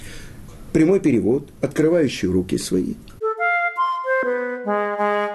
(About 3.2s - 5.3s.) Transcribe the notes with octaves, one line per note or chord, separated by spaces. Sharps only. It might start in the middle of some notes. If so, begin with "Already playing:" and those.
A4
F5
C6
C5
B3
G#3
G#3